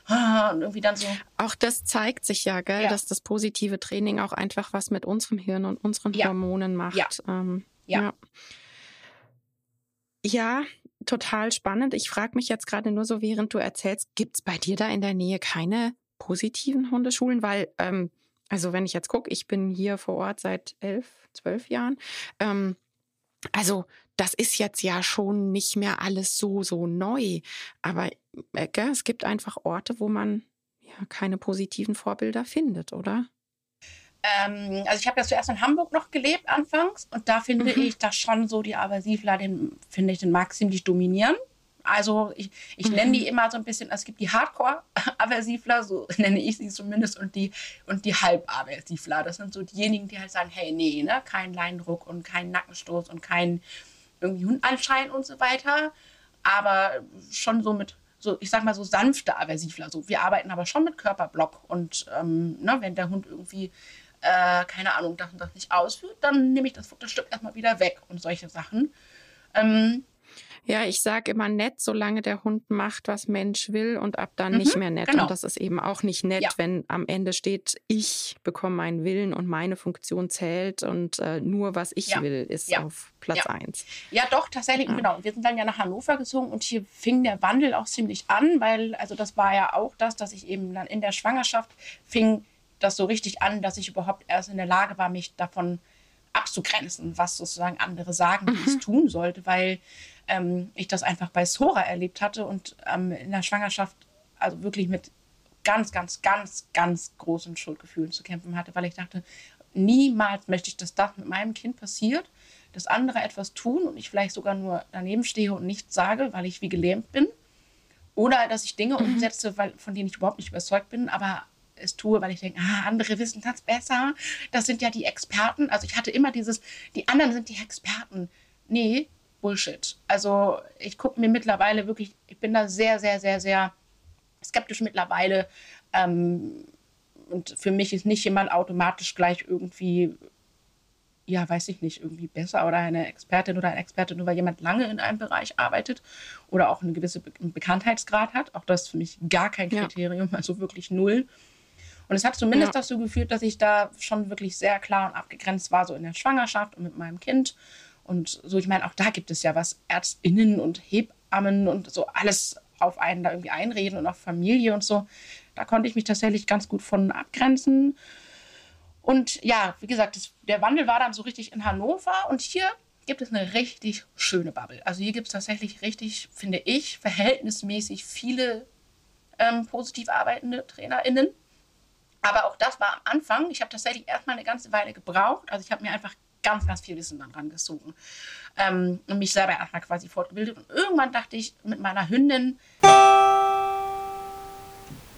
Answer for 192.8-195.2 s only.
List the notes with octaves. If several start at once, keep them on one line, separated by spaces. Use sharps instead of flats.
G4 E5